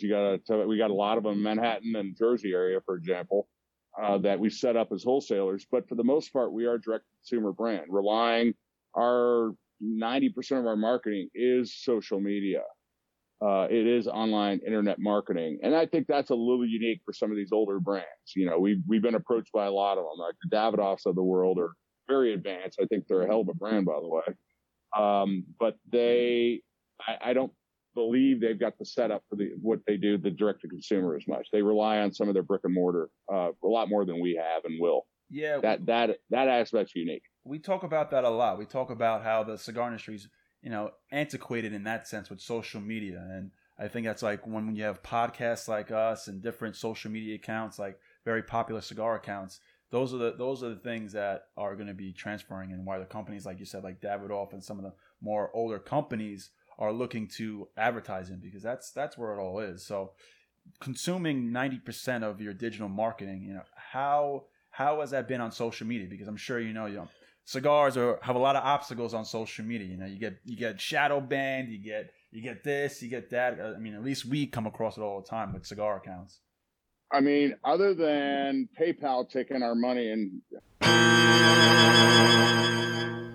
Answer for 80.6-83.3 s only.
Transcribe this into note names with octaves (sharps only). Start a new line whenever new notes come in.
A#2 E3 G6 G#6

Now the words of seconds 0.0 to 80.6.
You got to, we got a lot of them in Manhattan and Jersey area, for example, uh, that we set up as wholesalers. But for the most part, we are direct consumer brand, relying our 90% of our marketing is social media. Uh, it is online internet marketing. And I think that's a little unique for some of these older brands. You know, we've, we've been approached by a lot of them, like the Davidoffs of the world are very advanced. I think they're a hell of a brand, by the way. Um, but they, I, I don't believe they've got the setup for the, what they do, the direct to consumer as much. They rely on some of their brick and mortar, uh, a lot more than we have and will. yeah. That, that, that aspect's unique. we talk about that a lot. We talk about how the cigar industry's, you know, antiquated in that sense with social media. And I think that's like when you have podcasts like us and different social media accounts, like very popular cigar accounts. Those are the those are the things that are going to be transferring, and why the companies, like you said, like Davidoff and some of the more older companies are looking to advertise in because that's that's where it all is. So, consuming ninety percent of your digital marketing, you know, how how has that been on social media? Because I'm sure you know, you know cigars are have a lot of obstacles on social media. You know, you get you get shadow banned, you get you get this, you get that. I mean, at least we come across it all the time with cigar accounts. I mean, other than PayPal taking our money and